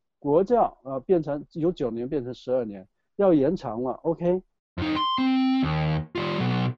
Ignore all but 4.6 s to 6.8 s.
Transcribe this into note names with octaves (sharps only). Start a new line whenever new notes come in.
F2 D#4
C6
C4
D#2
G3 F4
B2 F#3